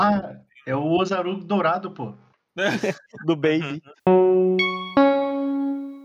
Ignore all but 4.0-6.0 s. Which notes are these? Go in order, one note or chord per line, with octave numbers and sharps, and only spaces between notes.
F#3
C#6
C#4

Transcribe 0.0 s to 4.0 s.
Ah, é o Ozaru dourado, pô. Do Baby.